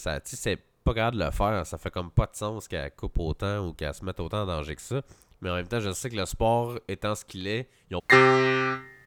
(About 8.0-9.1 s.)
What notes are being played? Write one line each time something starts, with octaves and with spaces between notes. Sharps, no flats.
C3 G4 A6 A#6 C7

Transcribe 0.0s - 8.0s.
Ça, tu sais, c'est pas capable de le faire. Ça fait comme pas de sens qu'elle coupe autant ou qu'elle se mette autant en danger que ça. Mais en même temps, je sais que le sport étant ce qu'il est, ils ont